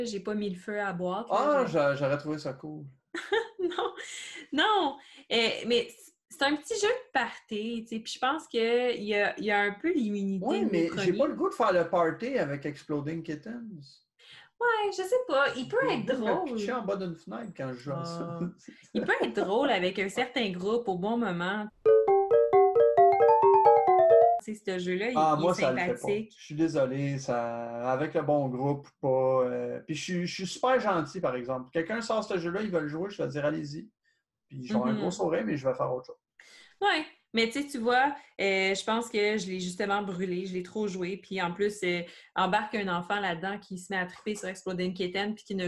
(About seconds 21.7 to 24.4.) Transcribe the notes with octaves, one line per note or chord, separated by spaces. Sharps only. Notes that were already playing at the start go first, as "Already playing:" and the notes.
A4 C#5
G4 G5
A#4 D5
G4 F#5
A#4 D5
G4 F5
G5
A#4 D5
A5
G4 A#5
A5
A#4 D5 G#5
G5
F#4 F#5
E5
A#4 D5 E5
F5